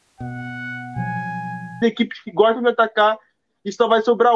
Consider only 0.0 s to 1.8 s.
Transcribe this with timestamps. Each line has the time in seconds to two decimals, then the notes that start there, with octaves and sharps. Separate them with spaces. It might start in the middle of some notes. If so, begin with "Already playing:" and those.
0.20 B2 F#5
0.96 B2 F3 F#3 G#5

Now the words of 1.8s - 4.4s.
equipes que gostam de atacar, e só vai sobrar